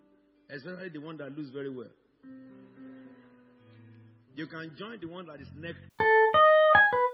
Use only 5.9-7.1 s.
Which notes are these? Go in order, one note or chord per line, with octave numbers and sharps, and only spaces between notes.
A4
D#5
G#5
B4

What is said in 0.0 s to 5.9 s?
especially the one that loses very well. You can join the one that is neck